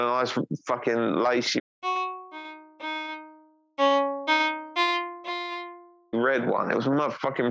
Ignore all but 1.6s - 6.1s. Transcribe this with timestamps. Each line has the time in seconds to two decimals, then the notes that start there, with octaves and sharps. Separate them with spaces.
1.83 F#4
2.32 D#4
2.81 D#4
3.79 C#4
4.28 D#4
4.76 F4
5.25 F4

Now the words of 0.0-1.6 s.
nice fucking lacy